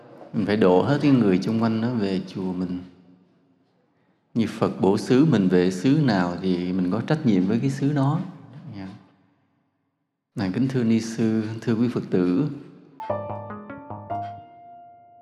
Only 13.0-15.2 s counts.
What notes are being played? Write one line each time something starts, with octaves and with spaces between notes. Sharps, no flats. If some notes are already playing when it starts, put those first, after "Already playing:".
Already playing: A5
G#2 D5
G#2
G#3
C#4
G#2
G#2 F5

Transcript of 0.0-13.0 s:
mình phải độ hết cái người xung quanh đó về chùa mình như Phật bổ xứ mình về xứ nào thì mình có trách nhiệm với cái xứ đó. Dạ. Này kính thưa ni sư, thưa quý Phật tử,